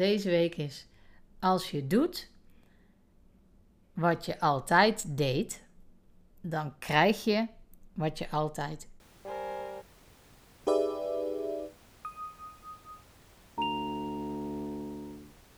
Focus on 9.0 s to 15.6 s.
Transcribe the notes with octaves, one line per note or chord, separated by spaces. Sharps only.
G3 A#4 C5 G#5
D#4 G4 G#4 B4 D5 E5
D#6
D2 A#5 F7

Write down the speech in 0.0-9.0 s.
deze week is: Als je doet wat je altijd deed, dan krijg je wat je altijd